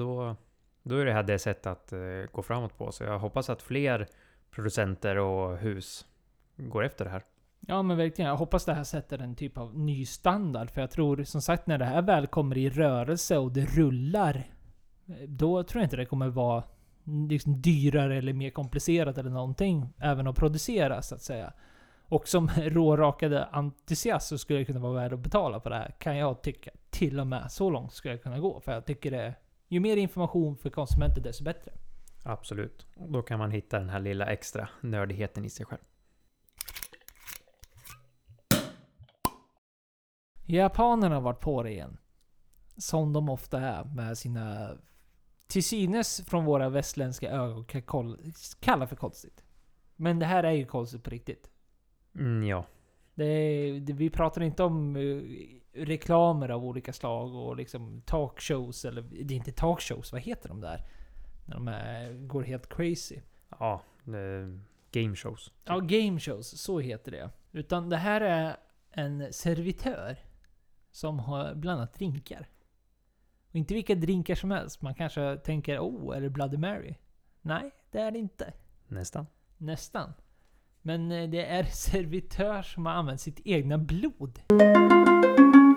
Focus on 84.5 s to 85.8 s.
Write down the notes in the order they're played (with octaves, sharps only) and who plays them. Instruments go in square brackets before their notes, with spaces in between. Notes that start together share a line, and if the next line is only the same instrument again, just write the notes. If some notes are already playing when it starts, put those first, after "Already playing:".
Already playing: [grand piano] G#3
[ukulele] D#5
F4
F4
F4
C5
C#4
C#4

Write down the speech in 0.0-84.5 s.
då, då är det här det sätt att uh, gå framåt på. Så jag hoppas att fler producenter och hus går efter det här. Ja men verkligen. Jag hoppas det här sätter en typ av ny standard. För jag tror som sagt när det här väl kommer i rörelse och det rullar. Då tror jag inte det kommer vara liksom dyrare eller mer komplicerat eller någonting. Även att producera så att säga. Och som rårakade entusiast så skulle jag kunna vara värd att betala på det här. Kan jag tycka. Till och med så långt skulle jag kunna gå. För jag tycker det... Ju mer information för konsumenten desto bättre. Absolut. Då kan man hitta den här lilla extra nördigheten i sig själv. Japanerna har varit på det igen. Som de ofta är med sina till synes från våra västländska ögon kan kalla för konstigt. Men det här är ju konstigt på riktigt. Mm, ja. Det det, vi pratar inte om uh, reklamer av olika slag och liksom talkshows eller... Det är inte talkshows, vad heter de där? När de är, går helt crazy. Ja, game shows. Ja, game shows. Så heter det. Utan det här är en servitör som har blandat drinkar. Och inte vilka drinkar som helst. Man kanske tänker oh, är det Bloody Mary? Nej, det är det inte. Nästan. Nästan. Men eh, det är servitör som har använt sitt egna blod